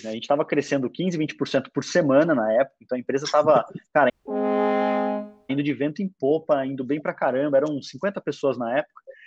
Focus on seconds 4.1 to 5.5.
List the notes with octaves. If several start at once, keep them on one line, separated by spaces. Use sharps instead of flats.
G#3 C4 G#4